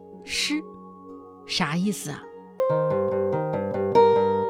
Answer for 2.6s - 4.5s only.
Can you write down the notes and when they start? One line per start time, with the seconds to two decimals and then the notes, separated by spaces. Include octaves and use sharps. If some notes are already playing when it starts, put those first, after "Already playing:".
Already playing: C5
2.69 D#3
2.90 G2
3.11 G2
3.32 D#3
3.53 G2
3.74 G2
3.95 G2 A#4
4.16 G2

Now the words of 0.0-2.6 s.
诗，啥意思啊？”